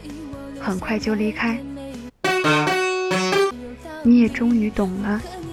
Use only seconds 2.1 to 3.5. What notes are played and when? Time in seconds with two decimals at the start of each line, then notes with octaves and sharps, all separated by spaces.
2.24 F#4
2.44 D3
2.67 F#4
3.11 F#3
3.32 G4